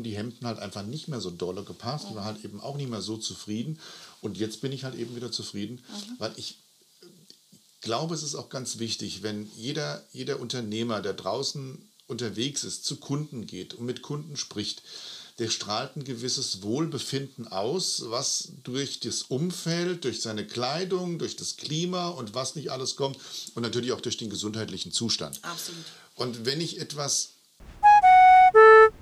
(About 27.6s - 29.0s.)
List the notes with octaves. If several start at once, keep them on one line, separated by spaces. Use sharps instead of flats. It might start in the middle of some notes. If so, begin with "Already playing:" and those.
G#5
F#5
A4